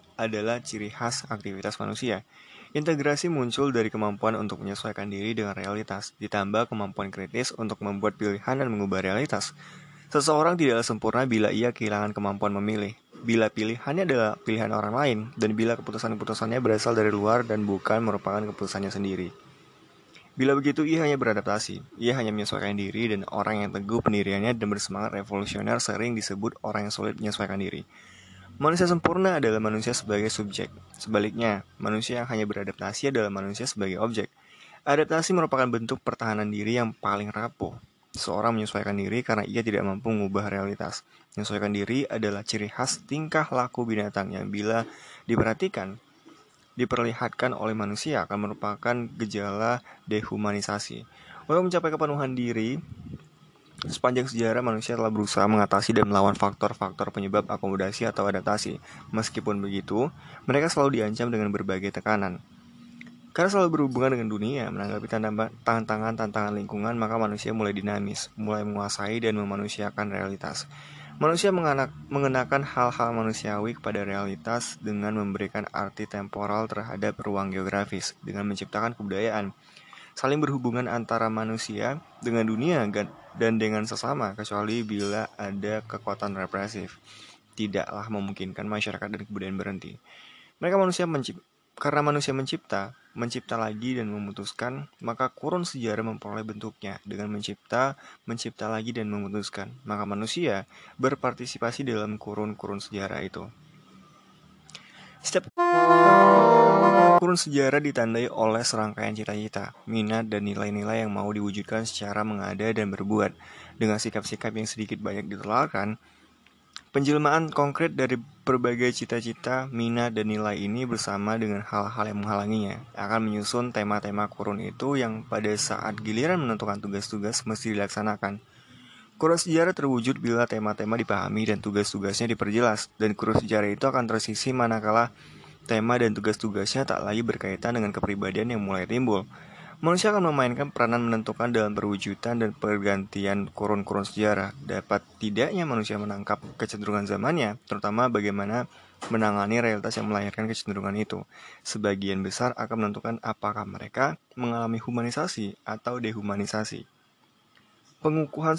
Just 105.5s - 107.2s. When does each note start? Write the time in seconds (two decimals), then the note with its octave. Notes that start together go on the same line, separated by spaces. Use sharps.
105.58 F4
105.73 E3
105.89 F4
106.05 G3
106.20 E3
106.35 A#3
106.50 E3
106.66 G3
106.81 F4
106.96 F3